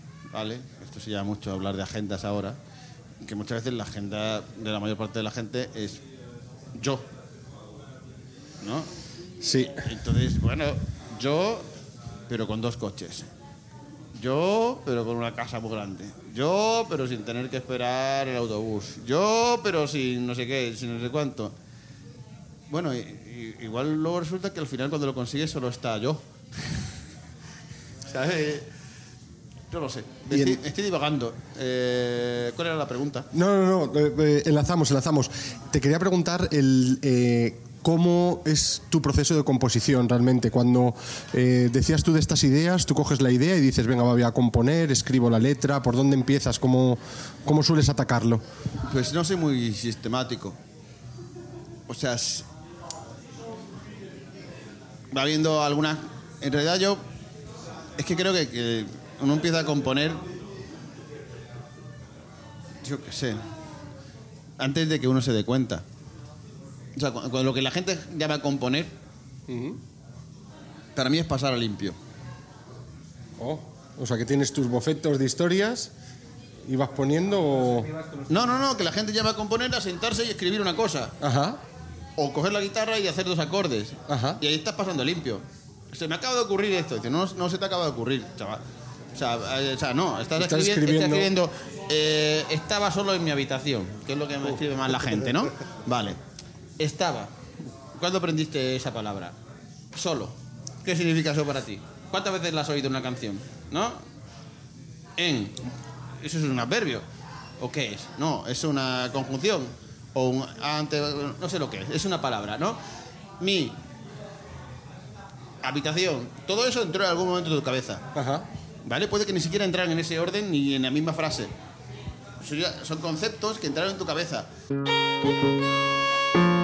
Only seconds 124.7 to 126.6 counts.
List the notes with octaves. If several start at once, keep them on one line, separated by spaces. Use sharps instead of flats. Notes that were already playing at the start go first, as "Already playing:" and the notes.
Already playing: C#3
A#4
C#3 A#4
C#3
C#5
F3